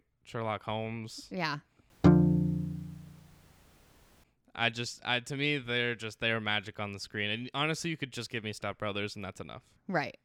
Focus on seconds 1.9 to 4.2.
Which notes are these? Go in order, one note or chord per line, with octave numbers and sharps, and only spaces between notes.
F2 D3 F3